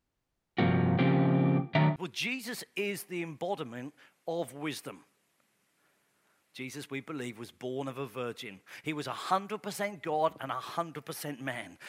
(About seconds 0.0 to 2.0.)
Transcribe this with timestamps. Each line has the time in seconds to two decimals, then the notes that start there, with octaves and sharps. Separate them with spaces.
0.58 G2 C3 F3 A#3 F#4
0.99 C#3 F3 A#3 C4 G4
1.75 D#3 F#3 A3 D4 E5 A#5